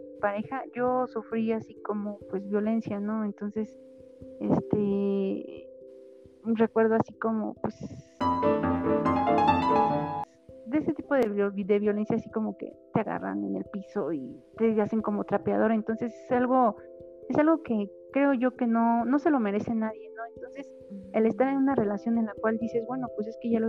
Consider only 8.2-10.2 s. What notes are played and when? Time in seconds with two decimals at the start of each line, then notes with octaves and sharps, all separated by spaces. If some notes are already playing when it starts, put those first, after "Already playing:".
8.21 F2 B5
8.43 E3 A3 D4
8.63 F2
8.84 E3 A3 D4
9.05 F2 C6
9.16 G#5
9.27 E3 A3 D4 F5
9.38 G#5
9.48 F2 A5
9.62 B5
9.69 E3 A3 D4
9.76 G#5
9.90 D3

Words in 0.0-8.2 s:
pareja, yo sufrí así como pues violencia, ¿no? Entonces, este, recuerdo así como pues